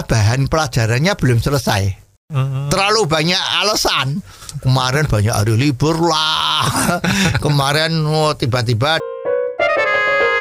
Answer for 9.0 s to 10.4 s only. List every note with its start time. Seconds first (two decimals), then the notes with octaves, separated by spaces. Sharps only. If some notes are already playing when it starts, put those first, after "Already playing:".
Already playing: A#4 C5
9.25 B4 C#5
9.59 D5 E5 F5
9.68 D#5
9.77 A4 C5 D5
9.85 G#4
9.94 C5
10.07 C#5
10.20 A#4 C5